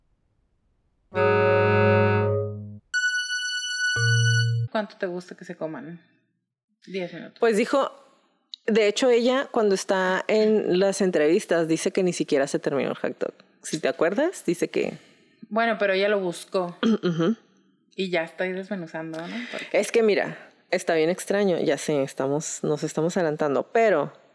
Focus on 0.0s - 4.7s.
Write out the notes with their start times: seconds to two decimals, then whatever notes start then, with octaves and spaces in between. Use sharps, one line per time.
1.15 G#2 F#3 G#4 C#5 D#6
2.94 F#6
3.96 A#2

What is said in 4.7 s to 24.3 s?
¿Cuánto te gusta que se coman? Diez minutos. Pues dijo, de hecho ella cuando está en las entrevistas dice que ni siquiera se terminó el hot dog. Si te acuerdas, dice que... Bueno, pero ella lo buscó. Y ya está ahí desmenuzando, ¿no? Es que mira, está bien extraño, ya sé, estamos, nos estamos adelantando, pero